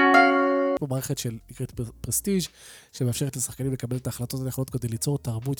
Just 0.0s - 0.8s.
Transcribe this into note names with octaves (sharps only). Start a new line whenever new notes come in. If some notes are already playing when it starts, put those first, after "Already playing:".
Already playing: C#4 F#4
F5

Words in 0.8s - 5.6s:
פה מערכת של נקראת prestige שמאפשרת לשחקנים לקבל את ההחלטות הנכונות כדי ליצור תרבות